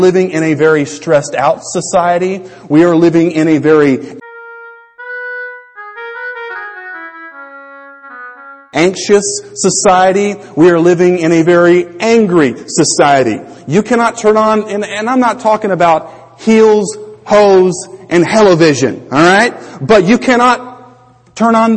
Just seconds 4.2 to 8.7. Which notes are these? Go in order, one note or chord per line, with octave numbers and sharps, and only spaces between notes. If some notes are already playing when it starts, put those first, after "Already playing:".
A#4
B4
G#4
A#4
B4
A#4
F#4
G#4
F#4
E4
E4
C#4
C#4
B3
C#4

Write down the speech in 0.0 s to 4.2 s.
living in a very stressed out society. We are living in a very